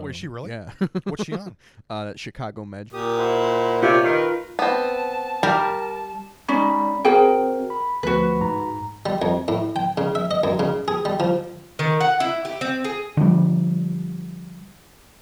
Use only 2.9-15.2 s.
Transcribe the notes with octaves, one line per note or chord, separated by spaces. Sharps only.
A#2 G4 D#6
E4 C5 F#5
C3 F4 C#5 D5
D#3 A#4 B4
B3 C4 A5
G3 A#4
G#3 C#4 D#4 D5 B5
C4 F#4 G#4 A#4 C5 G5
B5
D2 F3 F#4 B4
G#2 A#5
G3
F2
A2
G5
C#3
E5
D#5
F#2
C#3
G#4
G3
F3
D#3
F#5
E4
G4
C4
G#4
D3 F3 G3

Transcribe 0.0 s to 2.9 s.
so, is she really? Yeah. What's she on? uh, that Chicago Med